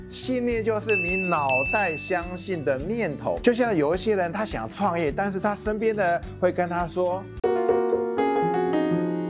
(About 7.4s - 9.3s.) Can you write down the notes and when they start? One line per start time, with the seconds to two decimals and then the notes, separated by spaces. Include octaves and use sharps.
7.44 A#3 F#4
7.56 F4
7.69 A#3 F#4
7.93 A#3
8.17 C#4 G#4
8.36 G#4
8.42 F3
8.54 F#4
8.67 C#4
8.73 D#4
8.91 F3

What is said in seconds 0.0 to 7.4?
信念就是你脑袋相信的念头。就像有一些人，他想创业，但是他身边的人会跟他说